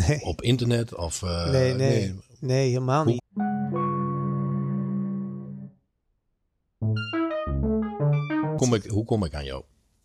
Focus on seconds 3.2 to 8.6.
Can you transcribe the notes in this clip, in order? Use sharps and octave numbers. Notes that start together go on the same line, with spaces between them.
G2 C#3 G3 G#3 F#5
F4 B4 C#6
A2
F6
E4
D#5
C#2
A3
G#4
D3
D6
D#4
D#3